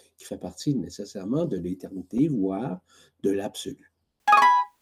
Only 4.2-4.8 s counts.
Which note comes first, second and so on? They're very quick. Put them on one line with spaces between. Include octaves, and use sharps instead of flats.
G#5 D#6 C#6 B5